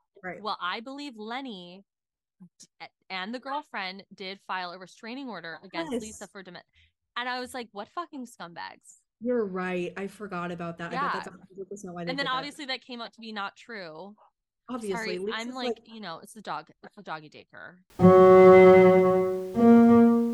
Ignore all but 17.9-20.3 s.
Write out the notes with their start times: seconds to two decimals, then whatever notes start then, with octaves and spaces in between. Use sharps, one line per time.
18.02 F#3
19.57 A#3